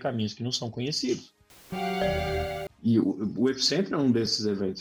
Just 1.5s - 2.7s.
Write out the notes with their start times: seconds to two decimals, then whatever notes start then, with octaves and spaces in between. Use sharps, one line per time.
1.72 F#3 G4 F5 F#5
2.01 E1 D#2 D5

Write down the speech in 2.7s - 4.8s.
E o, o Epicentro é um desses eventos.